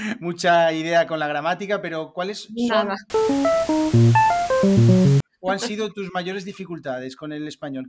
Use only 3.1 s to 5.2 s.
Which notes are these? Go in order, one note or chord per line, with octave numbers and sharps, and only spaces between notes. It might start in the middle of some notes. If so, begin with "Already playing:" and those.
A4
C#4
E5
D#4
A#2
A5
F5
C5
G3
A#2
F#3
C#3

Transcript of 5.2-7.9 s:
o han sido tus mayores dificultades con el español?